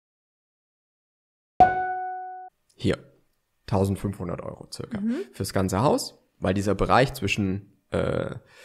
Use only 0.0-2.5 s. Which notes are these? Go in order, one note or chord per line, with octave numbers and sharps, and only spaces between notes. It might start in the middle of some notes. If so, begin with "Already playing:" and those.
F#5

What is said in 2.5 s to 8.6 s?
Hier. 1500 Euro circa. Mhm. Fürs ganze Haus. Weil dieser Bereich zwischen äh,